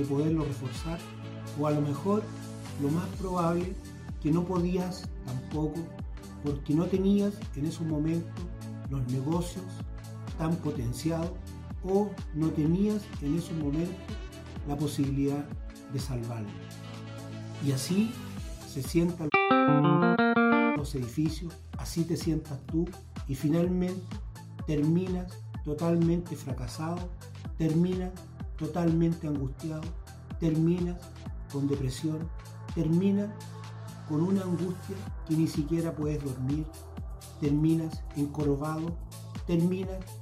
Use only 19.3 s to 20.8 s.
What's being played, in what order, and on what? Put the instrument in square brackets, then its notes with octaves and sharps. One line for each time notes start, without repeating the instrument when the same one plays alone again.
[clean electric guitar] G4
C4
D3
F3
A#3
A#3
A#3
D4